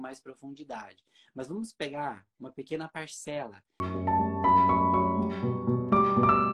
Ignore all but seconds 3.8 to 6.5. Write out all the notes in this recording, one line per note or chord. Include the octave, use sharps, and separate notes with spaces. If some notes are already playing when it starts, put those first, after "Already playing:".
Already playing: F#2 C#6
F#2
A5
G3
F#2 B5
F#2 C#6
F#3 C#6
G3
B2
B2
G3 D6
B2
D6
E6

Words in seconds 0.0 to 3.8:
mais profundidade. Mas vamos pegar uma pequena parcela